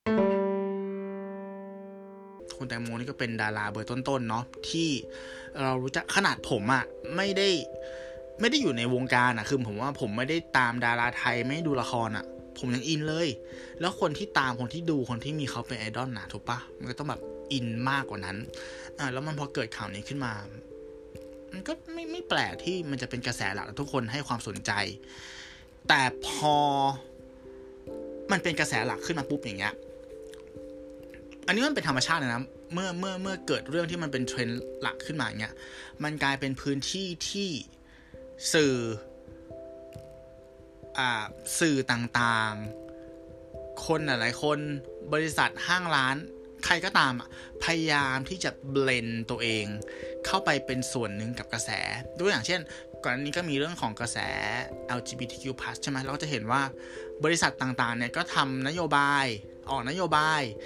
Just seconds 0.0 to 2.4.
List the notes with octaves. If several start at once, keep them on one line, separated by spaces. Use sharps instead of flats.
A3
G3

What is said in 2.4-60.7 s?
คุณแตงโมนี่ก็เป็นดาราเบอร์ต้นๆเนาะที่เรารู้จักขนาดผมอะไม่ได้ไม่ได้อยู่ในวงการอะคือผมว่าผมไม่ได้ตามดาราไทยไม่ดูละครอะผมยังอินเลยแล้วคนที่ตามคนที่ดูคนที่มีเขาเป็นไอดอลนะถูกปะมันก็ต้องแบบอินมากกว่านั้นอ่า แล้วมันพอเกิดข่าวนี้ขึ้นมามันก็ไม่ไม่แปลกที่มันจะเป็นกระแสหลักและทุกคนให้ความสนใจแต่พอมันเป็นกระแสหลักขึ้นมาปุ๊บอย่างเงี้ยอันนี้มันเป็นธรรมชาตินะ เมื่อเมื่อเมื่อเกิดเรื่องที่มันเป็นเทรนด์หลักขึ้นมาเงี้ยมันกลายเป็นพื้นที่ที่สื่ออาสื่อต่างๆ คนหลายๆคนบริษัทห้างร้านใครก็ตามอะพยายามที่จะเบลนตัวเองเข้าไปเป็นส่วนหนึ่งกับกระแสตัวอย่างเช่นก่อนนนี้ก็มีเรื่องของกระแส LGBTQ+ ใช่ไหมเราจะเห็นว่าบริษัทต่างๆเนี่ยก็ทำนโยบายออกนโยบาย